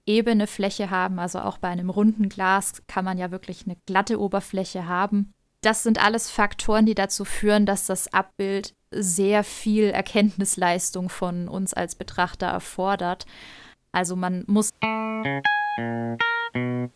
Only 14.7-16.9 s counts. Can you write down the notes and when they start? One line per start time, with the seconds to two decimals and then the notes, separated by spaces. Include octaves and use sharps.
14.83 A3
15.25 C#3
15.45 G#5
15.78 A#2
16.21 A#4
16.55 B2